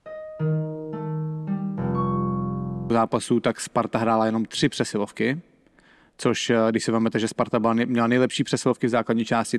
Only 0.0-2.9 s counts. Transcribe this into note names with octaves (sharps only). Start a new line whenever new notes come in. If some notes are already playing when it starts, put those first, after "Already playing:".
D#5
D#3
A3
G3
F1
C#6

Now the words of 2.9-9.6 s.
zápasů tak Sparta hrála jenom tři přesilovky, což eh, když si vezmete, že Sparta byla, měla nejlepší přesilovky v základní části,